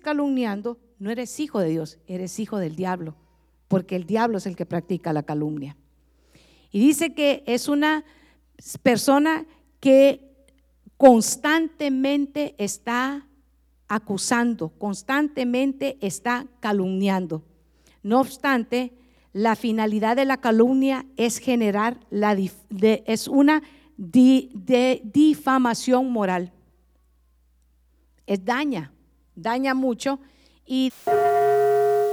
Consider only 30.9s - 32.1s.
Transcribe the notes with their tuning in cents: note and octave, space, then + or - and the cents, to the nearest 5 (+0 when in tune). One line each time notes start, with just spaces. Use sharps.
G#4 +0 F5 +0